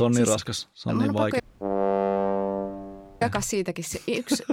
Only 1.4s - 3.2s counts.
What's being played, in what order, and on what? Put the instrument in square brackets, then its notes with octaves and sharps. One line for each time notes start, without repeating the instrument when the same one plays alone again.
[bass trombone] G2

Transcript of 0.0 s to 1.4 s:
on niin Siis raskas. Se on niin on pakko vaikea.